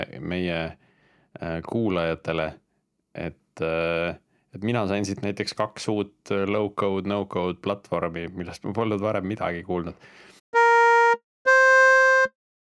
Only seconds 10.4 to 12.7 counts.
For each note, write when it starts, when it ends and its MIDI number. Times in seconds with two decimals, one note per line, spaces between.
10.54 11.13 70
11.46 12.25 72